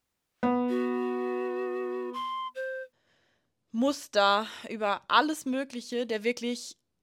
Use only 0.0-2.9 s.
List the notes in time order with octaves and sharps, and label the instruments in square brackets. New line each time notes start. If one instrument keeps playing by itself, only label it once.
[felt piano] B3
[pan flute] F#4
C6
C5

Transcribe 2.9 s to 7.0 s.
Muster, über alles Mögliche, der wirklich